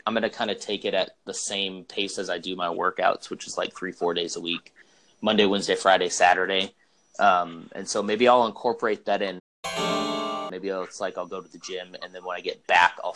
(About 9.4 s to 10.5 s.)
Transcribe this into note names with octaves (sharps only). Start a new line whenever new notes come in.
B4 C#5 E5 G5 C6
G#3 A3 C#4 D4 G4 A4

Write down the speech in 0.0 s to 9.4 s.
I'm gonna kind of take it at the same pace as I do my workouts, which is like three four days a week, Monday, Wednesday, Friday, Saturday. Um, and so maybe I'll incorporate that in.